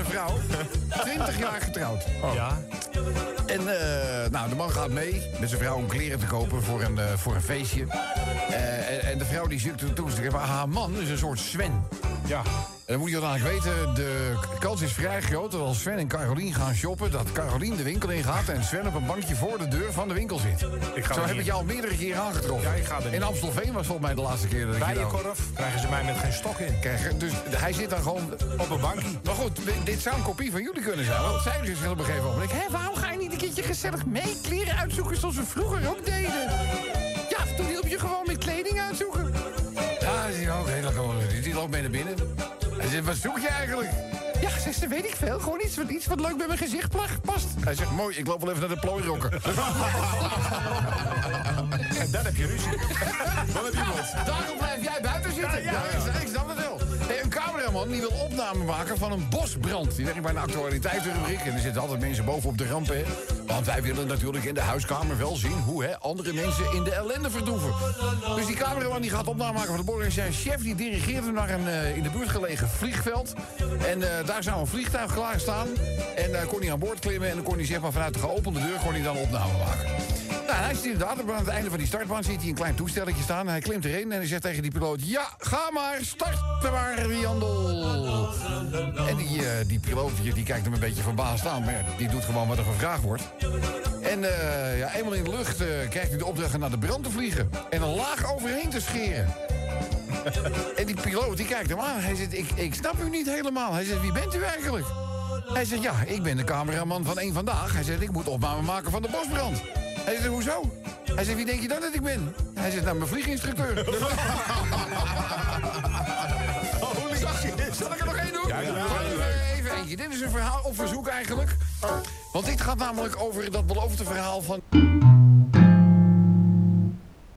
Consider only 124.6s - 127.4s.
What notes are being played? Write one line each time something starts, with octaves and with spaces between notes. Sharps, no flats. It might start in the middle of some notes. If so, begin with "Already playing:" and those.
E2 D4
B2
G#2 E3 F3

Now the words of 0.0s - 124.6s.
vrouw. 20 jaar getrouwd. Ja. En eh, nou, de man gaat mee met zijn vrouw om kleren te kopen voor een, eh, voor een feestje. Eh, en, de vrouw die zoekt er toe. Maar haar man is een soort Sven. Ja. En dan moet je dan eigenlijk weten, de kans is vrij groot... dat als Sven en Carolien gaan shoppen... dat Carolien de winkel in gaat en Sven op een bankje voor de deur van de winkel zit. Ik ga Zo heb ik je al meerdere keren aangetroffen. Ja, ik ga er niet in Amstelveen was volgens mij de laatste keer dat ik je nou Bijenkorf krijgen ze mij met geen stok in. kreeg. Dus hij zit dan gewoon Op een bankje. maar goed, dit zou een kopie van jullie kunnen zijn. Want zij is op een gegeven moment. Hé, waarom ga je niet een keertje gezellig mee kleren uitzoeken zoals we vroeger ook deden? Ja, toen hielp je gewoon met kleding uitzoeken. Ja, die ook heel. Die loopt mee naar binnen. Hij zegt, wat zoek je eigenlijk? Ja, zegt ze, weet ik veel. Gewoon iets wat, iets wat leuk bij mijn gezicht past. Hij zegt, mooi, ik loop wel even naar de plooirokken. En dan heb je ruzie. Wat heb je wat? Daarom blijf jij buiten zitten. Ja, Ik, ik die wil opname maken van een bosbrand. Die werkt bij een actualiteitsrubriek. En er zitten altijd mensen boven op de ramp. Want wij willen natuurlijk in de huiskamer wel zien... hoe hè, andere mensen in de ellende verdoeven. Dus die cameraman die gaat opname maken van de bos. En zijn chef die dirigeert hem naar een eh, in de buurt gelegen vliegveld. En eh, daar zou een vliegtuig klaar staan. En eh, kon hij aan boord klimmen. En dan kon hij zeg maar vanuit de geopende deur kon hij dan opname maken. Nou, hij zit inderdaad aan het einde van die startbaan ziet hij een klein toestelletje staan. Hij klimt erin en hij zegt tegen die piloot... Ja, ga maar, starten maar, Jandel. En die, eh, die piloot die, kijkt hem een beetje verbaasd aan. Maar die doet gewoon wat er gevraagd wordt. En eh, ja, eenmaal in de lucht eh, krijgt hij de opdracht naar de brand te vliegen. En een laag overheen te scheren. En die piloot die kijkt hem aan. Hij zegt, ik, ik snap u niet helemaal. Hij zegt, wie bent u eigenlijk? Hij zegt, ja, ik ben de cameraman van één Vandaag. Hij zegt, ik moet opname maken van de bosbrand. Hij zegt, hoezo? Hij zegt, wie denk je dan dat ik ben? Hij zegt, nou, mijn vlieginstructeur. Zal, zal ik er nog één doen? Ja, ja, ja. Even, even eentje. Dit is een verhaal op verzoek eigenlijk. Want dit gaat namelijk over dat beloofde verhaal van